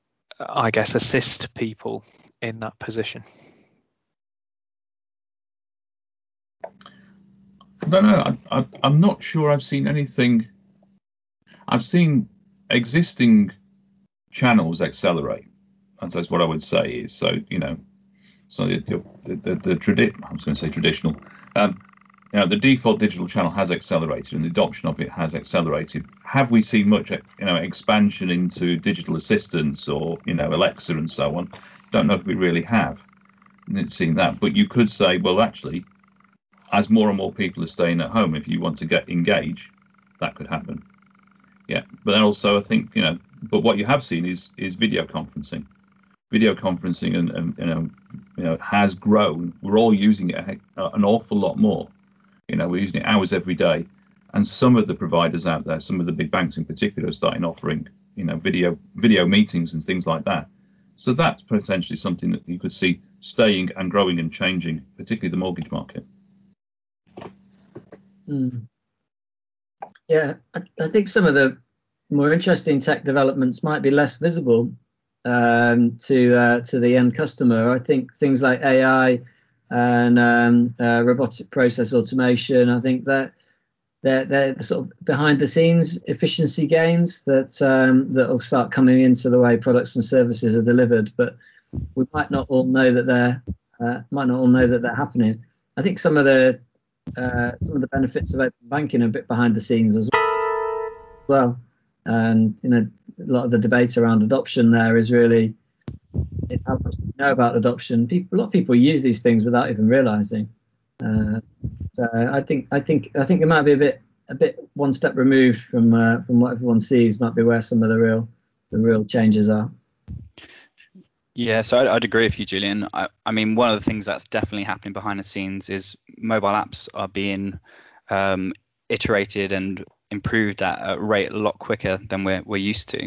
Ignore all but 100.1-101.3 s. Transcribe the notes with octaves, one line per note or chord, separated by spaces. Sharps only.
A4 A#4 E5 B5 D#6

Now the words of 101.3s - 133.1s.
well. And you know, a lot of the debate around adoption there is really it's how much we know about adoption. People, a lot of people use these things without even realizing. Uh, so I think I think I think it might be a bit a bit one step removed from uh, from what everyone sees. Might be where some of the real the real changes are. Yeah, so I'd, I'd, agree with you, Julian. I, I, mean, one of the things that's definitely happening behind the scenes is mobile apps are being um, iterated and improved at a rate a lot quicker than we're, we're used to.